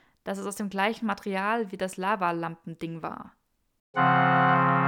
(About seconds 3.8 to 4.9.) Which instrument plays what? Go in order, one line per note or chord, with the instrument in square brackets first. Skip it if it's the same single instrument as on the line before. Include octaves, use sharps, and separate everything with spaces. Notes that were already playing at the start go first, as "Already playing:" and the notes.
[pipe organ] C#3 F3 C4 F#5